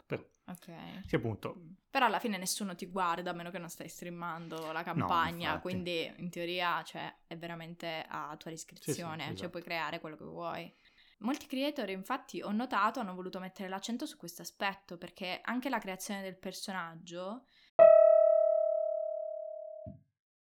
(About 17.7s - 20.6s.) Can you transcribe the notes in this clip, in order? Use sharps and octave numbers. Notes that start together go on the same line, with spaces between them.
D#5 E5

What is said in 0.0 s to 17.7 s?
Però, Ok. sì, appunto, Però alla fine nessuno ti guarda a meno che non stai streamando la campagna, infatti. quindi in teoria cioè, è veramente a tua discrezione, cioè esatto. puoi creare quello che vuoi. Molti creator infatti ho notato hanno voluto mettere l'accento su questo aspetto perché anche la creazione del personaggio